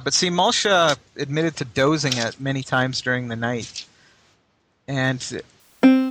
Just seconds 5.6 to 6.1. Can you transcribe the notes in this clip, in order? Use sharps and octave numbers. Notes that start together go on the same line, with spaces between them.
C4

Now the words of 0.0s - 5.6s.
But see, Mulshaw admitted to dozing at many times during the night, and it,